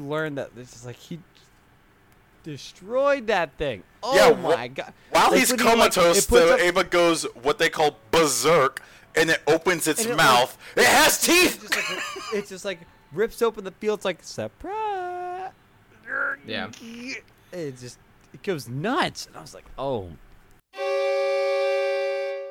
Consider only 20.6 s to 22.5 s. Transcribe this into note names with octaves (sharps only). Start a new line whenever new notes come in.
G4 C#5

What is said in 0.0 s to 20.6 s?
learn that this is like he destroyed that thing oh Yeah, wh- my god While Like, he's when he, like, comatose, the up- Eva goes what they call berserk, and it opens its And it, like- mouth. it has it's teeth. just like it's just like rips open the field. It's like surprise. Yeah. It just it goes nuts, and I was like, oh,